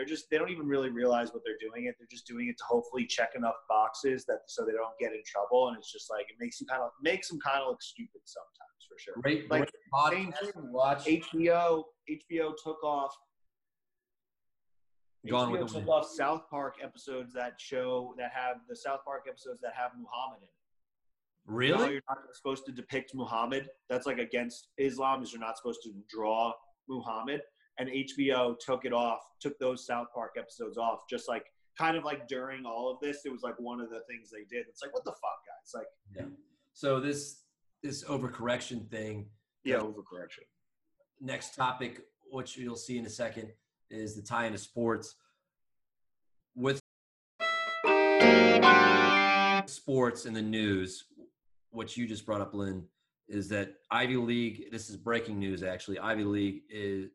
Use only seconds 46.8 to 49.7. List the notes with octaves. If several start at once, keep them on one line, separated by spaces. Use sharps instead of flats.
E5
D#4 G4 A4 A#5 E7
G#2 F#3 A#3 A#4 F5
G3 D4 F#5 C6 F#6
C7 D7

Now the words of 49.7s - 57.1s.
sports and the news, what you just brought up, Lynn, is that Ivy League. This is breaking news. Actually, Ivy League is